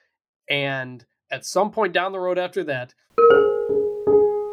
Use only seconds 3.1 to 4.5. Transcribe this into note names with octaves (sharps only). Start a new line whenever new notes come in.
A#4
G#4 C5
G#4
G#4